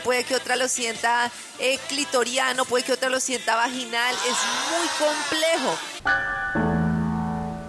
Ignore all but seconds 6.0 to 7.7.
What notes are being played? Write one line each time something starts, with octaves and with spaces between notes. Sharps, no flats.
G5 D6 F#6 G#6 A6
E2 A3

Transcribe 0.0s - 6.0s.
puede que otra lo sienta eh, clitoriano, puede que otra lo sienta vaginal. Es muy complejo.